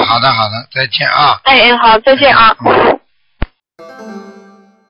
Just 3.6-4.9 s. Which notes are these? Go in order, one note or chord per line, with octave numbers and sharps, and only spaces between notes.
E3
C4
A3
G3